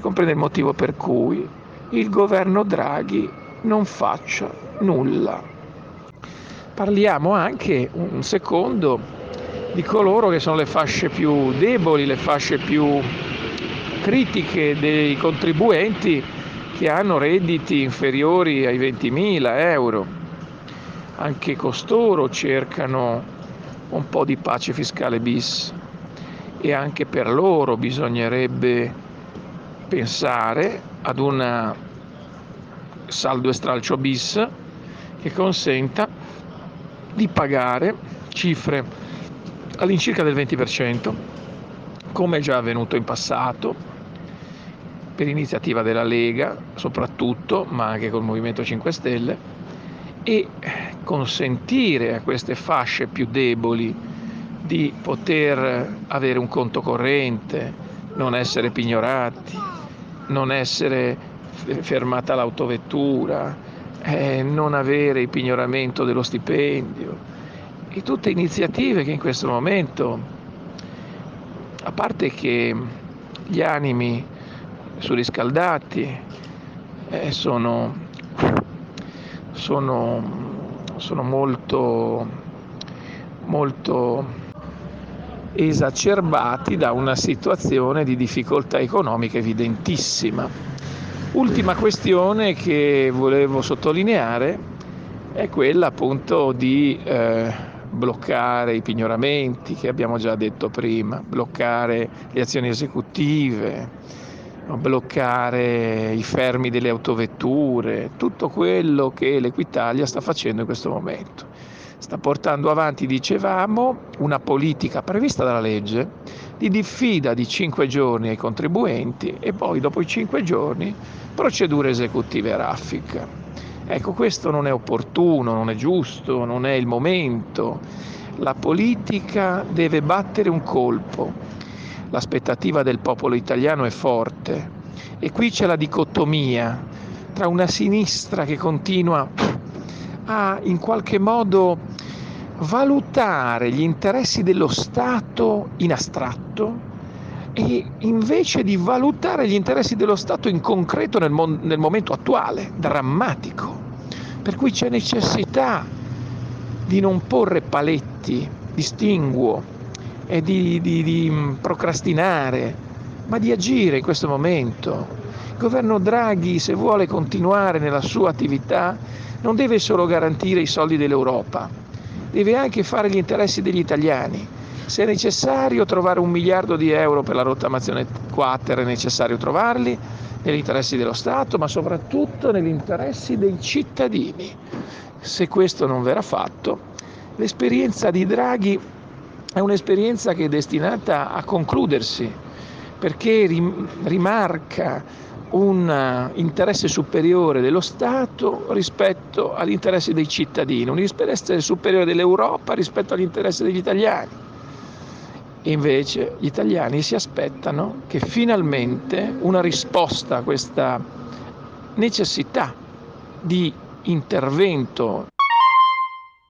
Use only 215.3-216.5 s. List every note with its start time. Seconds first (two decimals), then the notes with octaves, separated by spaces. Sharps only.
215.39 C#6
215.50 A#5
215.60 C6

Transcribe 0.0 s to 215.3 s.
comprende il motivo per cui il governo Draghi non faccia nulla. Parliamo anche un secondo di coloro che sono le fasce più deboli, le fasce più critiche dei contribuenti che hanno redditi inferiori ai 20.000 euro. Anche costoro cercano un po' di pace fiscale bis e anche per loro bisognerebbe pensare ad una saldo e stralcio bis che consenta di pagare cifre all'incirca del 20%, come già avvenuto in passato, per iniziativa della Lega soprattutto, ma anche col Movimento 5 Stelle, e consentire a queste fasce più deboli di poter avere un conto corrente, non essere pignorati, non essere fermata l'autovettura, eh, non avere il pignoramento dello stipendio e tutte iniziative che in questo momento, a parte che gli animi surriscaldati eh, sono, sono sono molto, molto esacerbati da una situazione di difficoltà economica evidentissima. Ultima questione che volevo sottolineare è quella appunto di eh, bloccare i pignoramenti che abbiamo già detto prima, bloccare le azioni esecutive, bloccare i fermi delle autovetture, tutto quello che l'Equitalia sta facendo in questo momento. Sta portando avanti, dicevamo, una politica prevista dalla legge di diffida di 5 giorni ai contribuenti e poi dopo i 5 giorni procedure esecutive raffica. Ecco, questo non è opportuno, non è giusto, non è il momento. La politica deve battere un colpo. L'aspettativa del popolo italiano è forte e qui c'è la dicotomia tra una sinistra che continua a in qualche modo valutare gli interessi dello Stato in astratto e invece di valutare gli interessi dello Stato in concreto nel, mo- nel momento attuale, drammatico. Per cui c'è necessità di non porre paletti, distinguo e di, di, di mm, procrastinare, ma di agire in questo momento. Il governo Draghi, se vuole continuare nella sua attività, non deve solo garantire i soldi dell'Europa, deve anche fare gli interessi degli italiani se è necessario trovare un miliardo di euro per la rottamazione quater, è necessario trovarli negli interessi dello Stato, ma soprattutto negli interessi dei cittadini. Se questo non verrà fatto, l'esperienza di Draghi è un'esperienza che è destinata a concludersi, perché rimarca un interesse superiore dello Stato rispetto agli interessi dei cittadini, un interesse superiore dell'Europa rispetto agli interessi degli italiani. Invece gli italiani si aspettano che finalmente una risposta a questa necessità di intervento